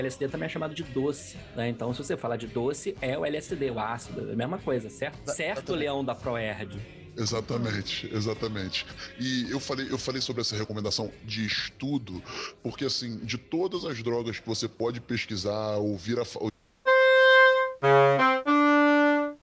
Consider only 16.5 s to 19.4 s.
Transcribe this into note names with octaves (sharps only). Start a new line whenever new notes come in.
C5
C#3
C4
D4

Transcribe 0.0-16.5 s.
LSD também é chamado de doce, né? Então, se você falar de doce, é o LSD, o ácido, é a mesma coisa, certo? Certo, Leão da Proerd. Exatamente, exatamente. E eu falei, eu falei sobre essa recomendação de estudo, porque assim, de todas as drogas que você pode pesquisar ou, vir a, ou